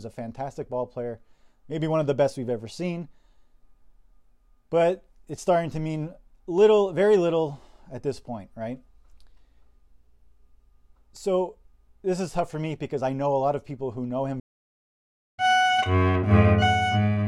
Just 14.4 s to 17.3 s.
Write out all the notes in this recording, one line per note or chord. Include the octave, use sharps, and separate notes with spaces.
F#5
F#2
F2 G#2
F#5
G#2